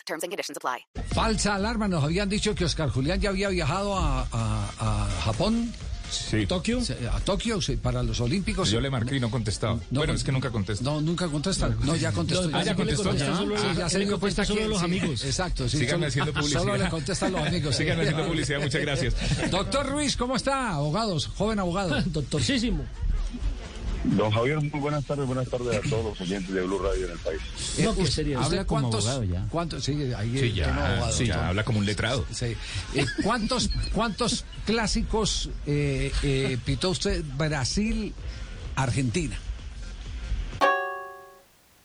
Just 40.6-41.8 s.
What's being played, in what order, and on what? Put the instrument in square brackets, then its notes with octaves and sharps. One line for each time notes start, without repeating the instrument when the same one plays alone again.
[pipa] F#4 G4 C#5